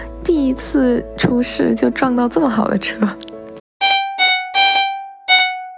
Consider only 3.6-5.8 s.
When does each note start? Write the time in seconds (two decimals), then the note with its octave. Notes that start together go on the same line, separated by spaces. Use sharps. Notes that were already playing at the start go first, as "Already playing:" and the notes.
3.81 G5
4.19 F#5
4.55 G5
5.29 F#5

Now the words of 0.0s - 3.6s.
第一次出事就撞到这么好的车